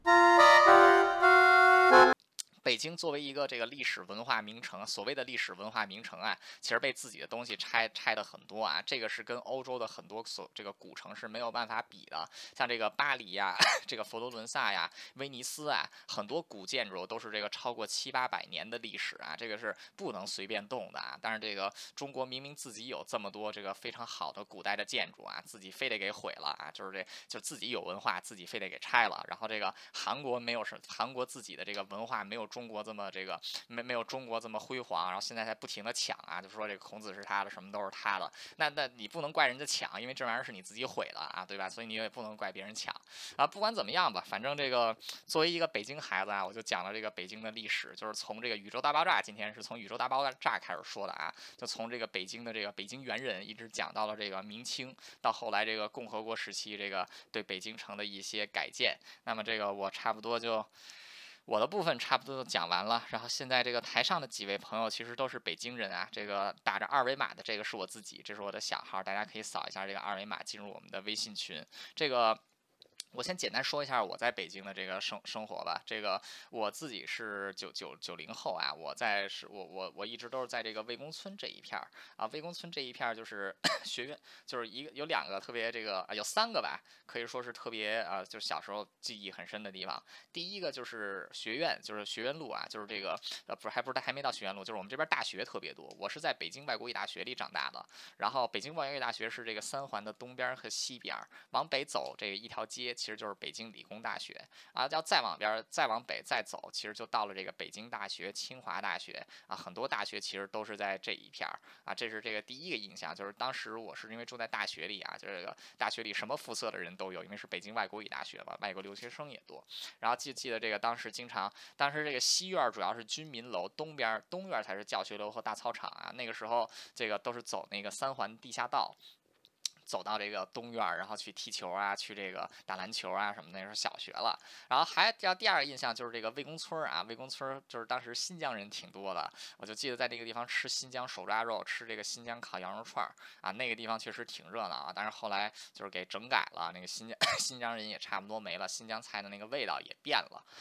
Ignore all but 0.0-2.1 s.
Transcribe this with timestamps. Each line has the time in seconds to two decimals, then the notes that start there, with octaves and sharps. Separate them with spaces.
0.07 F4 A#5
0.38 D5 D#5 A#5 B5
0.67 F4 G4 F#5
1.22 F#4 F5
1.91 C4 F#4 A4 G#5